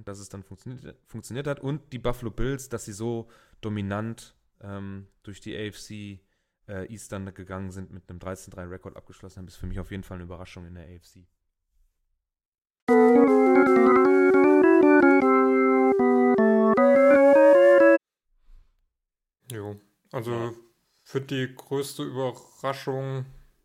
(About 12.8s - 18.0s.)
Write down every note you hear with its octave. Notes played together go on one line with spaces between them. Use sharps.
B3 A4 A#4
A#4
C#4
C4 G#4
F#4
C#4
C4 F#4
A#3
B3
C4
C#4
C#4
D4
E4
D4
C#4 F4
F#4
C4 G4
B3
A3
B3 C#5
C4
D4
C#4
D#4
F4
E4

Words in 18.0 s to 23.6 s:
Jo, also für die größte Überraschung